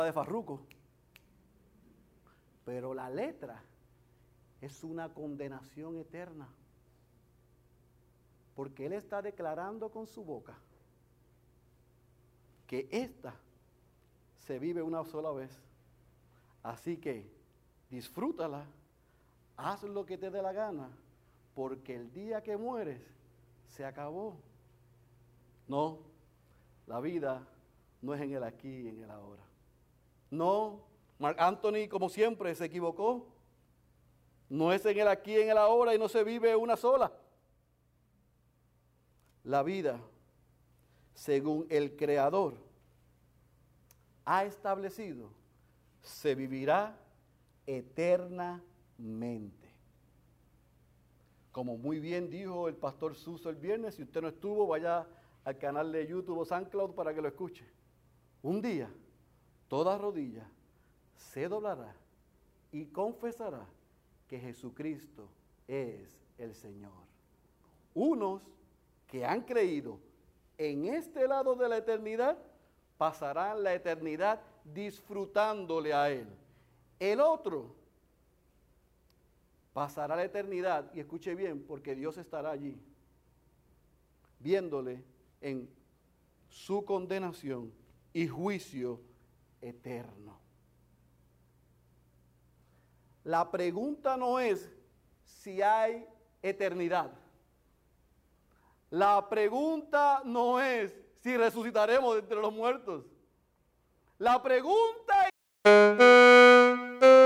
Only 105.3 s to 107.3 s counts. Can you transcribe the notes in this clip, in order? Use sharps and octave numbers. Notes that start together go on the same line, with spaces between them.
G#3
B3
C4